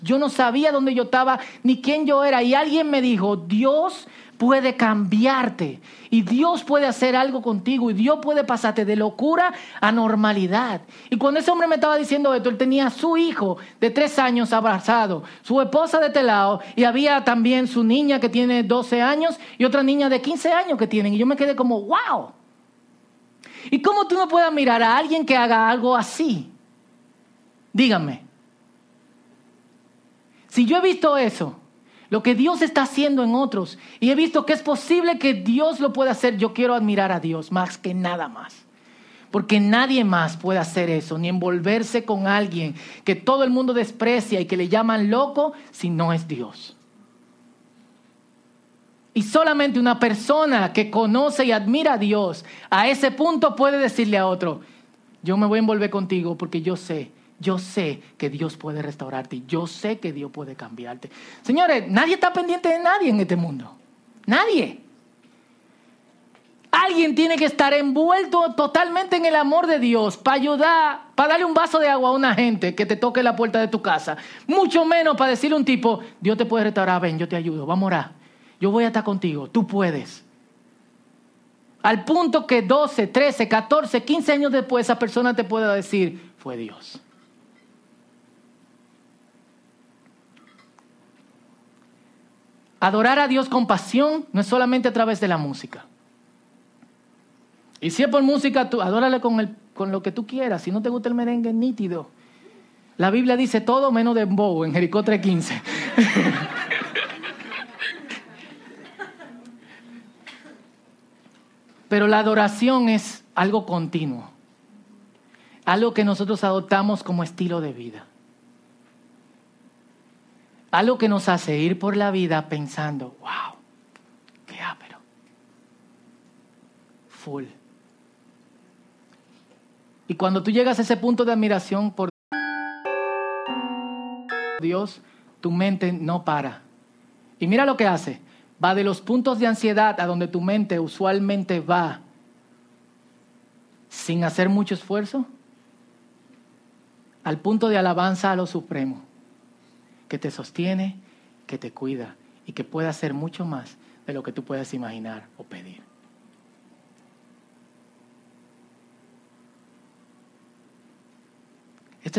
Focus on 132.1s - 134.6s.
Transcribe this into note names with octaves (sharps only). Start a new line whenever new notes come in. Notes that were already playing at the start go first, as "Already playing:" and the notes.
D4 G5 F#6 G#6
G4 C5 C#5 G5 A5
B3 C4 A#5
A#4 F#5 E6 G#6 A6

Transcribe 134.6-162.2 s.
Dios, tu mente no para. Y mira lo que hace. Va de los puntos de ansiedad a donde tu mente usualmente va sin hacer mucho esfuerzo al punto de alabanza a lo supremo, que te sostiene, que te cuida y que puede hacer mucho más de lo que tú puedas imaginar o pedir. Este